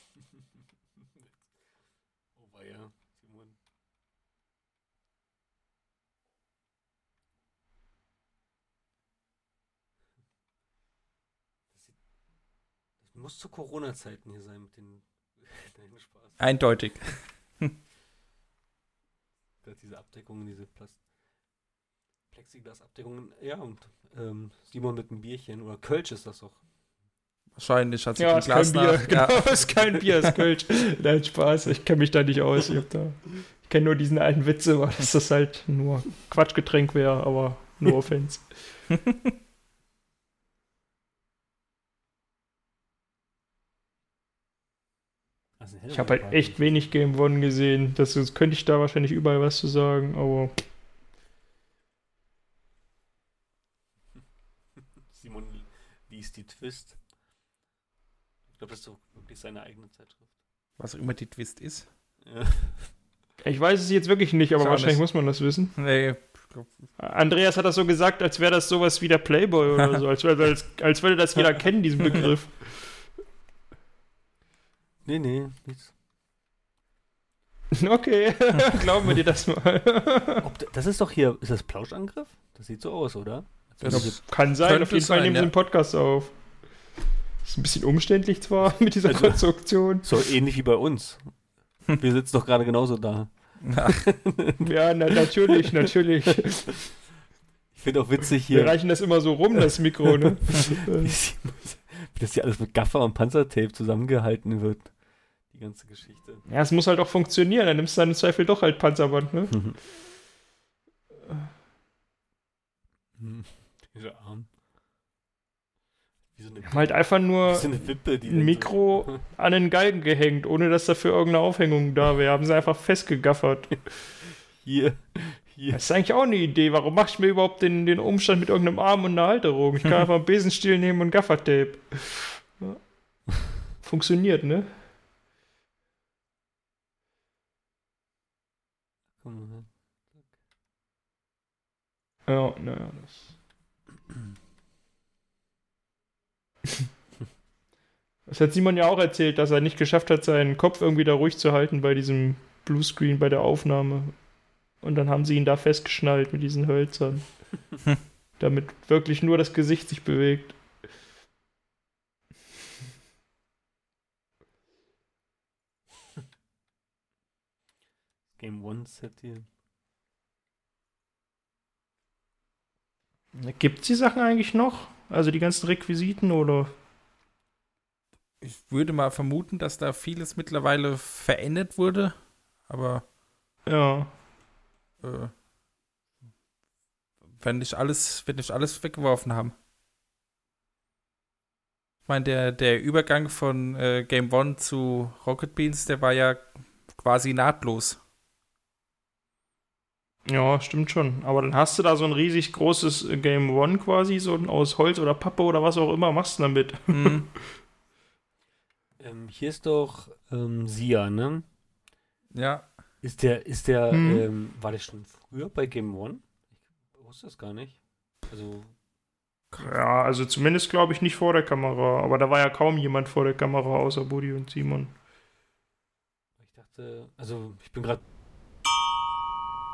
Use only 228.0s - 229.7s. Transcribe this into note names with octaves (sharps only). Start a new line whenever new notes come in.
A#5 C#6 D#6 D7 F#7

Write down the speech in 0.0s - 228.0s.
Oh, weia, Simon. Das, sieht, das muss zu Corona-Zeiten hier sein mit den. Nein, Spaß. Eindeutig. Diese Abdeckungen, diese Plast Plexiglas-Abdeckungen. Ja, und ähm, Simon mit einem Bierchen. Oder Kölsch ist das doch. Wahrscheinlich hat sich Ja, ein ist kein Glas Bier. nach. Genau, Ja. ist kein Bier, ist Kölsch. Nein, Spaß. Ich kenne mich da nicht aus. Ich, da- ich kenne nur diesen alten Witze, weil dass das halt nur Quatschgetränk wäre, aber no offense. Ich habe halt echt wenig Game One gesehen. Das das könnte ich da wahrscheinlich überall was zu sagen, aber Simon liest die Twist. Ich glaube, das ist doch wirklich seine eigene Zeitschrift. Was auch immer die Twist ist. Ja. ich weiß es jetzt wirklich nicht, aber wahrscheinlich muss man das wissen. Nee. Andreas hat das so gesagt, als wäre das sowas wie der Playboy oder so, als, als, als würde das jeder kennen, diesen Begriff. Nee, nee, nichts. Okay, glauben wir dir das mal. Ob, da- das ist doch hier, ist das Plauschangriff? Das sieht so aus, oder? Das Diese- Kann sein, auf jeden Fall sein, nehmen sie ja. den Podcast auf. Ist ein bisschen umständlich zwar mit dieser Also- Konstruktion. so ähnlich wie bei uns. Wir sitzen doch gerade genauso da. Ja, na, natürlich, natürlich. Ich finde auch witzig Wir hier, reichen das immer so rum, das Mikro, ne? wie das hier alles mit Gaffer und Panzertape zusammengehalten wird. Die ganze Geschichte. Ja, es muss halt auch funktionieren, dann nimmst du dann im Zweifel doch halt Panzerband, ne? Hm. Dieser Arm. Wie so eine, Wir haben halt einfach nur so Wippe, ein Mikro an den Galgen gehängt, ohne dass dafür irgendeine Aufhängung da wäre. Haben sie einfach festgegaffert. So, hier, hier. Das ist eigentlich auch eine Idee. Warum mache ich mir überhaupt den, den Umstand mit irgendeinem Arm und einer Halterung? Ich kann einfach einen Besenstiel nehmen und Gaffertape. Ja. Funktioniert, ne? Her. Ja, naja, das. Das hat Simon ja auch erzählt, dass er nicht geschafft hat, seinen Kopf irgendwie da ruhig zu halten bei diesem Bluescreen bei der Aufnahme. Und dann haben sie ihn da festgeschnallt mit diesen Hölzern. Damit wirklich nur das Gesicht sich bewegt. Game One Set hier. Gibt es die Sachen eigentlich noch? Also die ganzen Requisiten oder? Ich würde mal vermuten, dass da vieles mittlerweile verändert wurde, aber Ja. äh, wenn nicht alles, wenn nicht alles weggeworfen haben. Ich meine, der, der Übergang von äh, Game One zu Rocket Beans, der war ja quasi nahtlos. Ja, stimmt schon. Aber dann hast du da so ein riesig großes äh, Game One quasi, so ein aus Holz oder Pappe oder was auch immer, machst du damit. Mhm. Ähm, hier ist doch ähm, Sia, ne? ja, Ist der, ist der, Mhm. ähm, war der schon früher bei Game One? Ich wusste das gar nicht. Also, Ja, also zumindest glaube ich nicht vor der Kamera. Aber da war ja kaum jemand vor der Kamera außer Buddy und Simon. Dachte, also ich bin gerade